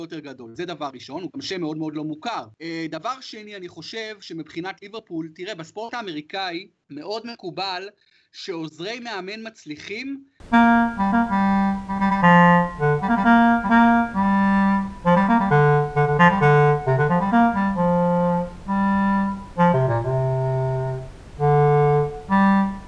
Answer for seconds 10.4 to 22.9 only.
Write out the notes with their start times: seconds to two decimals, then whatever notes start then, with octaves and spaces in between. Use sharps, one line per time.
10.53 A#3
10.99 G3
11.12 A#3
11.29 G3
11.89 G3
12.00 G3
12.11 G3
12.23 F3
12.79 D3
13.02 G3
13.09 A#3
13.17 G3
13.24 A#3
13.64 G3
13.70 A#3
14.15 G3
15.06 F3
15.16 G3
15.29 A#3
15.40 G3
15.51 D3
15.96 D3
16.07 D3
16.18 F3
16.30 G3
16.41 D3
16.87 C3
16.98 D3
17.09 F3
17.20 G3
17.32 A#3
17.54 G3
17.77 F3
18.67 G3
19.58 F3
19.73 C3
19.88 A#2
20.04 C3
21.40 D3
22.30 G3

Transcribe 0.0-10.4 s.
יותר גדול. זה דבר ראשון, הוא גם שם מאוד מאוד לא מוכר. אה, דבר שני, אני חושב שמבחינת ליברפול, תראה, בספורט האמריקאי מאוד מקובל שעוזרי מאמן מצליחים